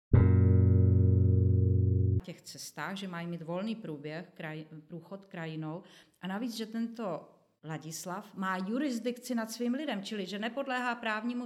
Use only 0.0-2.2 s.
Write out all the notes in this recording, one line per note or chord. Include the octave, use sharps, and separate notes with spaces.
F#2 A#2